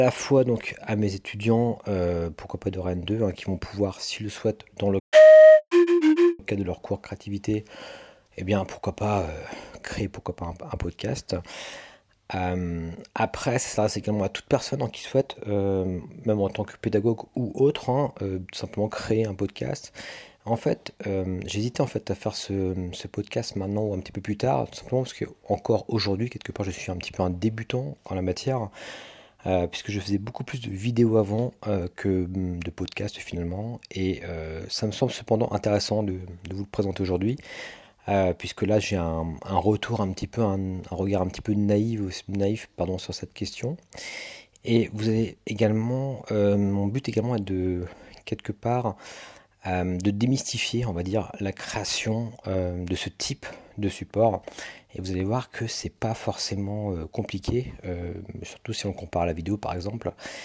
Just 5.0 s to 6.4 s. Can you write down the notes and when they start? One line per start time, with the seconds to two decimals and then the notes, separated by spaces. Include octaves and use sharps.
5.14 D#5
5.72 F4
5.87 F4
6.02 D#4
6.17 F4